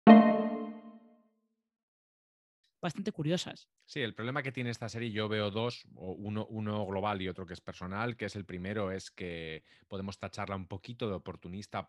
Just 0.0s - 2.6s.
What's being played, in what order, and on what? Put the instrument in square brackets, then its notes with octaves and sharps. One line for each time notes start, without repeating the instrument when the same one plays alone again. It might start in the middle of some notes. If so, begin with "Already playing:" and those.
[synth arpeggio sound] A3 A#3 D4 D#5 C6